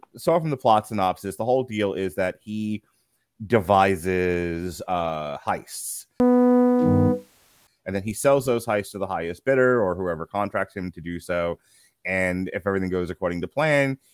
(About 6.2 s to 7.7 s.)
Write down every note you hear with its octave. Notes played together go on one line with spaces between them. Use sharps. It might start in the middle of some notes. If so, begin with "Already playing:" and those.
Already playing: B3
G2 D#3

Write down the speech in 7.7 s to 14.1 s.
and then he sells those heists to the highest bidder or whoever contracts him to do so. And if everything goes according to plan,